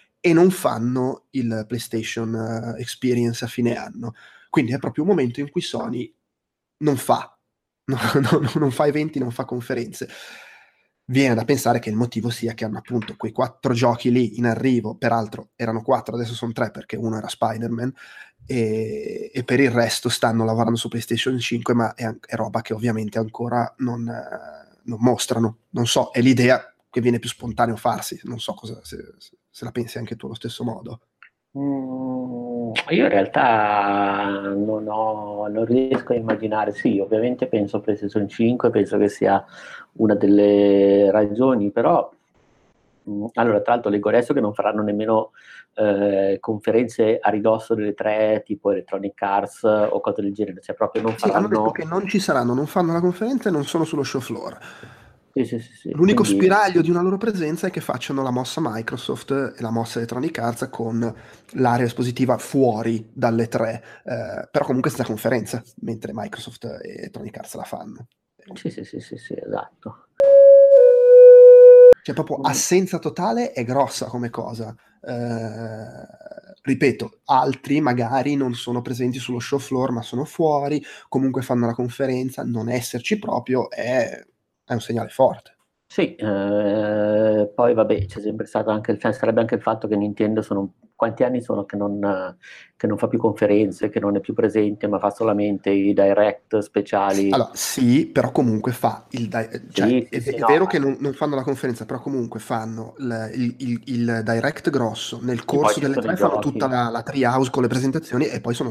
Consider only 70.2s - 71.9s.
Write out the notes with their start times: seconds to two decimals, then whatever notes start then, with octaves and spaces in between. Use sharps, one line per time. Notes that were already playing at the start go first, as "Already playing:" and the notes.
Already playing: C#5
70.71 C#5
70.77 B4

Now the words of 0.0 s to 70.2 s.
e non fanno il PlayStation eh, Experience a fine anno. Quindi è proprio un momento in cui Sony non fa, no- no- non fa eventi, non fa conferenze. viene da pensare che il motivo sia che hanno appunto quei quattro giochi lì in arrivo, peraltro erano quattro, adesso sono tre perché uno era Spider-Man, e, e per il resto stanno lavorando su PlayStation 5, ma è, è roba che ovviamente ancora non, eh, non, mostrano. Non so, è l'idea che viene più spontaneo farsi, non so cosa, se, se la pensi anche tu allo stesso modo. Mm, io in realtà non, ho, non, riesco a immaginare, sì, ovviamente penso PlayStation 5, penso che sia una delle ragioni, però allora tra l'altro leggo adesso che non faranno nemmeno eh, conferenze a ridosso delle tre tipo Electronic Arts o cose del genere, cioè proprio non faranno... Sì, hanno detto che non ci saranno, non fanno la conferenza e non sono sullo show floor. Sì, sì, sì, L'unico quindi... spiraglio di una loro presenza è che facciano la mossa Microsoft e la mossa Electronic Arts con l'area espositiva fuori dalle tre, eh, però comunque senza conferenza, mentre Microsoft e Electronic Arts la fanno. Sì, sì, sì, sì, sì esatto.